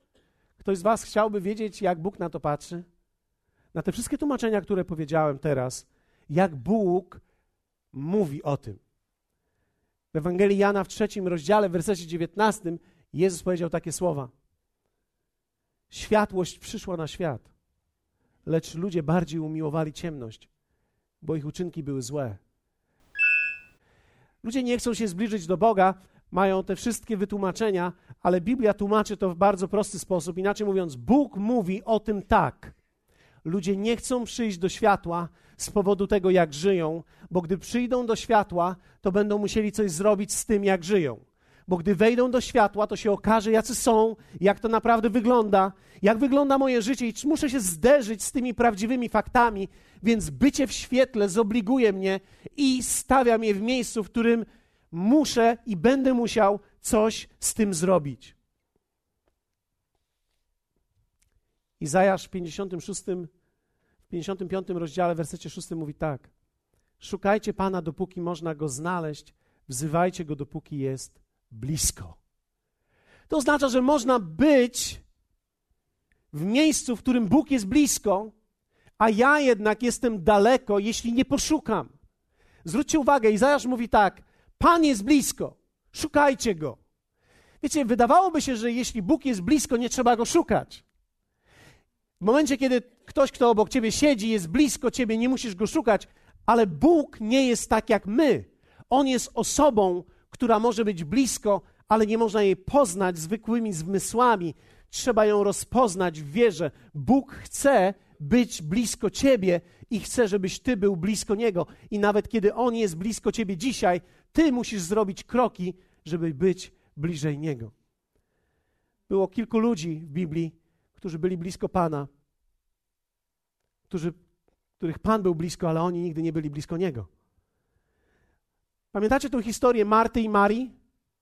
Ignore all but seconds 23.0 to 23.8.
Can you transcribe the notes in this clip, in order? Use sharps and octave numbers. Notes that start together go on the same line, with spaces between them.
F#6 G#6 D#7 E7